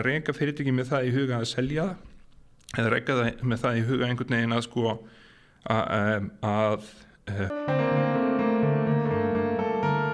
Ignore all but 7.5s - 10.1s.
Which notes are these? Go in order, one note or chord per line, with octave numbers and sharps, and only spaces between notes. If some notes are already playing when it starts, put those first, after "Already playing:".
Already playing: D4
D3 C4
A#3
D3
A#3
A3 C4
A3 A#3
D3 A3
D3 A#3
A3
G2 A#3
G2 A#3
G3 A4
D3 A#4